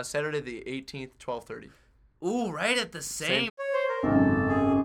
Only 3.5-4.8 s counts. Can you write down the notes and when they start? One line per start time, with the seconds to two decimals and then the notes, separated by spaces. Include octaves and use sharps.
3.59 C#5
3.73 C5
3.89 A#4
4.03 G#1 F#2 C#3 A4
4.49 G#4